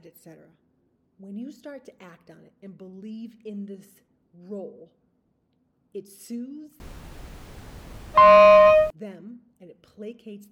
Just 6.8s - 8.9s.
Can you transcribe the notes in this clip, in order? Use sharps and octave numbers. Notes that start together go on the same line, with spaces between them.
D#5 C6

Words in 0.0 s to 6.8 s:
etc. When you start to act on it and believe in this role, it soothes